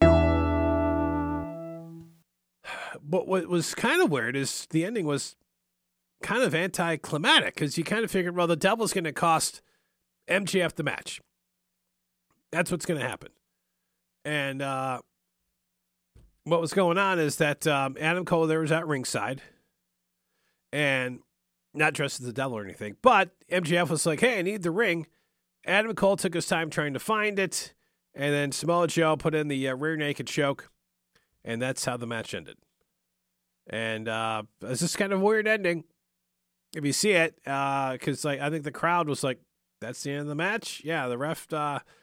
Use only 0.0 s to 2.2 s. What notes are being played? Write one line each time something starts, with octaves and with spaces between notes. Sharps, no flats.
E2 E3 D4 E5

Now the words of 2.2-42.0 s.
But what was kind of weird is the ending was kind of anticlimactic because you kind of figured, well, the Devil's going to cost MJF the match. That's what's going to happen. And uh, what was going on is that um, Adam Cole there was at ringside, and not dressed as the devil or anything, but MJF was like, "Hey, I need the ring." Adam Cole took his time trying to find it, and then Samoa Joe put in the uh, rear naked choke and that's how the match ended. And uh, it's just kind of weird ending if you see it, because uh, like I think the crowd was like, "That's the end of the match." Yeah, the ref, uh,